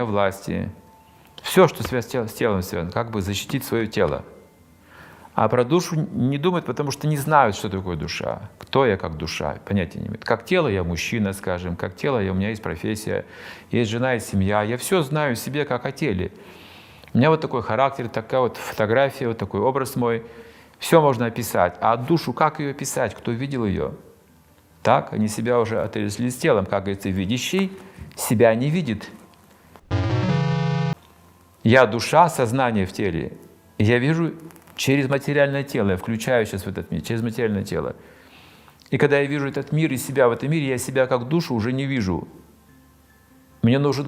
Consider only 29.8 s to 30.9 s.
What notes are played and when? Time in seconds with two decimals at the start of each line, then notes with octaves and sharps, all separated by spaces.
29.91 F#2 A2
30.04 A2
30.09 G#2 B2
30.23 F#3
30.28 C#3 E3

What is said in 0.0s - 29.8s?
власти. Все, что связано с телом связано, как бы защитить свое тело. А про душу не думают, потому что не знают, что такое душа. Кто я как душа, понятия не имеют. Как тело я мужчина, скажем, как тело я, у меня есть профессия, есть жена, есть семья. Я все знаю себе как о теле. У меня вот такой характер, такая вот фотография, вот такой образ мой. Все можно описать. А душу как ее описать? Кто видел ее? Так, они себя уже отрезвили с телом. Как говорится, видящий себя не видит.